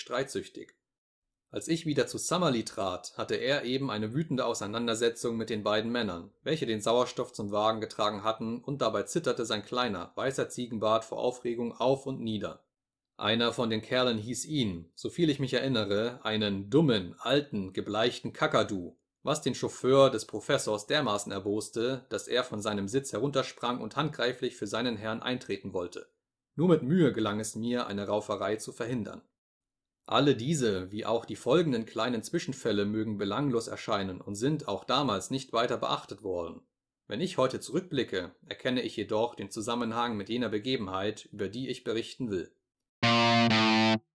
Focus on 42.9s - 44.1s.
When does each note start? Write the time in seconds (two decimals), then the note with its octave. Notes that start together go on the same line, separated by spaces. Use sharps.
43.03 A#2
43.50 A2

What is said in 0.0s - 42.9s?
streitsüchtig. Als ich wieder zu Summerlee trat, hatte er eben eine wütende Auseinandersetzung mit den beiden Männern, welche den Sauerstoff zum Wagen getragen hatten, und dabei zitterte sein kleiner, weißer Ziegenbart vor Aufregung auf und nieder. Einer von den Kerlen hieß ihn, soviel ich mich erinnere, einen dummen, alten, gebleichten Kakadu, was den Chauffeur des Professors dermaßen erboste, dass er von seinem Sitz heruntersprang und handgreiflich für seinen Herrn eintreten wollte. Nur mit Mühe gelang es mir, eine Rauferei zu verhindern. Alle diese, wie auch die folgenden kleinen Zwischenfälle mögen belanglos erscheinen und sind auch damals nicht weiter beachtet worden. Wenn ich heute zurückblicke, erkenne ich jedoch den Zusammenhang mit jener Begebenheit, über die ich berichten will